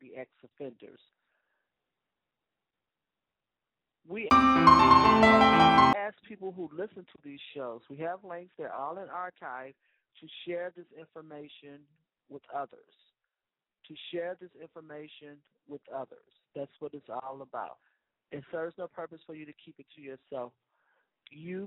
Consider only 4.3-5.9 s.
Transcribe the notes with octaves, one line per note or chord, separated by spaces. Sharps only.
C4 D6
E3
C6
C3 A5
C6
A3 A5
E5
C4
G5
E3
G5
C3 C6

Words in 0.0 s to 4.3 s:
the ex-offenders we